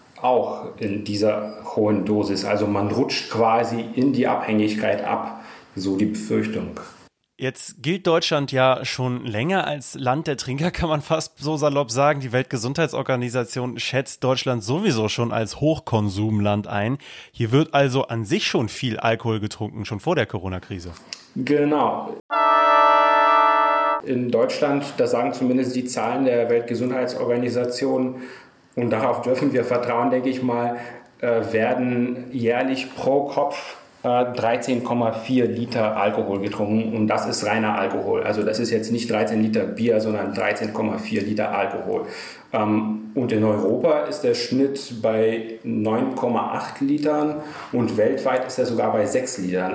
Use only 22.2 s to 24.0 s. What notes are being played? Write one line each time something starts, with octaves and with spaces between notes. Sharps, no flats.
D4 D#4 A4 D5 E5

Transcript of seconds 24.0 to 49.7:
In Deutschland, das sagen zumindest die Zahlen der Weltgesundheitsorganisation, und darauf dürfen wir vertrauen, denke ich mal, äh, werden jährlich pro Kopf 13,4 äh, Liter Alkohol getrunken und das ist reiner Alkohol. Also das ist jetzt nicht 13 Liter Bier, sondern 13,4 Liter Alkohol. Ähm, und in Europa ist der Schnitt bei 9,8 Litern und weltweit ist er sogar bei 6 Litern.